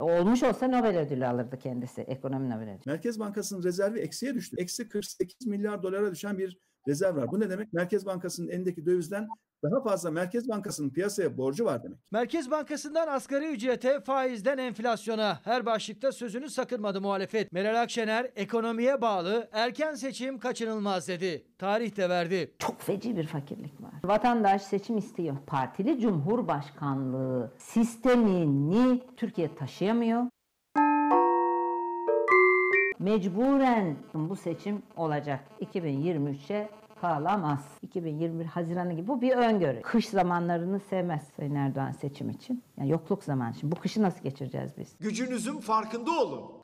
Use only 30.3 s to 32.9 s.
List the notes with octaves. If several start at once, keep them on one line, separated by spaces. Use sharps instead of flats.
D4 A5
F4 B4 F#5 A#5 C#6
A4 A#4 D5
F#4 C6 D6 B6 C7
G4 A#6 D7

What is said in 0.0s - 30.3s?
Olmuş olsa Nobel ödülü alırdı kendisi. Ekonomi Nobel ödülü. Merkez Bankası'nın rezervi eksiye düştü. Eksi 48 milyar dolara düşen bir rezerv var. Bu ne demek? Merkez Bankası'nın elindeki dövizden daha fazla Merkez Bankası'nın piyasaya borcu var demek. Merkez Bankası'ndan asgari ücrete, faizden enflasyona her başlıkta sözünü sakınmadı muhalefet. Meral Akşener ekonomiye bağlı erken seçim kaçınılmaz dedi. Tarih de verdi. Çok feci bir fakirlik var. Vatandaş seçim istiyor. Partili Cumhurbaşkanlığı sistemini Türkiye taşıyamıyor.